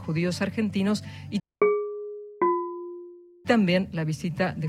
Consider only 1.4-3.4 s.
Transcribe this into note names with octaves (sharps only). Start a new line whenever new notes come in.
G#4
F4